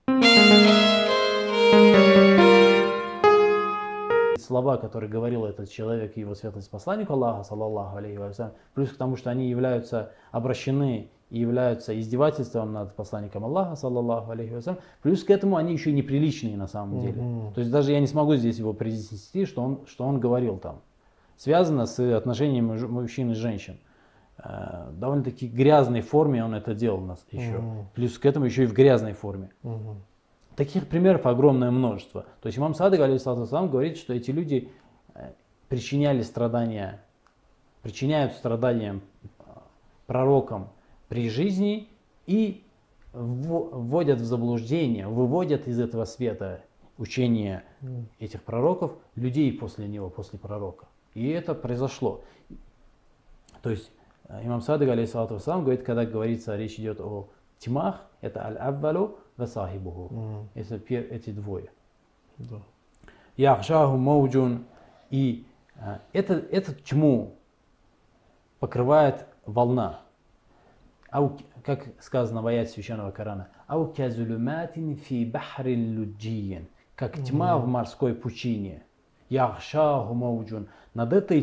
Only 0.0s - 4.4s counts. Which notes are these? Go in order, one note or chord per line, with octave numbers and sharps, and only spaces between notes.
C4
A#3 F5
G#3
G#3
E5
C5
A#4
G#3
G3 C#5
G3
F4 A#4
G#4
A#4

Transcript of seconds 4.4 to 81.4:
слова, которые говорил этот человек его святость посланнику Аллаха, саллаллаху алейхи ва саллям, плюс к тому, что они являются обращены и являются издевательством над посланником Аллаха, саллаллаху алейхи ва саллям, плюс к этому они еще и неприличные на самом деле. То есть даже я не смогу здесь его произнести, что он, что он говорил там. Связано с отношениями муж- мужчин и женщин. Э, довольно-таки грязной форме он это делал нас еще. Мгм. Плюс к этому еще и в грязной форме. Мгм. Таких примеров огромное множество. То есть имам Садык, алейхиссалам, говорит, что эти люди э, причиняли страдания, причиняют страдания пророкам при жизни и вво- вводят в заблуждение, выводят из этого света учения Мгм. этих пророков людей после него, после пророка. И это произошло. То есть э, имам Садык, алейхиссалату вассалам, говорит, когда говорится, речь идет о тьмах, это аль-аввалу ва сахибуху. Мгм. Это эти двое. Да. Яхшаху мауджун. И э, это, эту тьму покрывает волна. Ау, как сказано в аяте священного Корана, ау казулюматин фи бахрин луджиен. Как тьма в морской пучине. يغشاه موج. Над этой